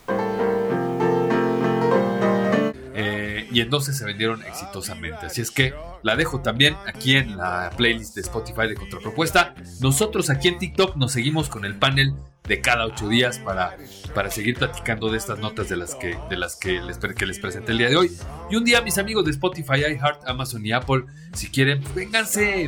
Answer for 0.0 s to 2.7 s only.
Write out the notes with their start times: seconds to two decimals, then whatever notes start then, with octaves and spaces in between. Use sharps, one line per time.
0.08 A2 G3 A#3 C5
0.18 A4
0.38 A2 G3 A#3 A#4
0.70 C3 F3 A#3
1.00 C3 F3 A#3 A4
1.30 C3 F3 A3 A#4
1.61 C3 F3 A3
1.81 A#4
1.91 A#2 G3 A#3 C5
2.21 A#2 G3 A#3 D#5
2.45 D#5
2.52 D3 A3 D5